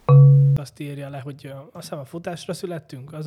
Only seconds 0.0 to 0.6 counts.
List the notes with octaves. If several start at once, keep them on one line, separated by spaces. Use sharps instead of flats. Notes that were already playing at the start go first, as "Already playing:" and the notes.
C#3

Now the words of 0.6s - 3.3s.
azt írja le, hogy azt hiszem a futásra születtünk, az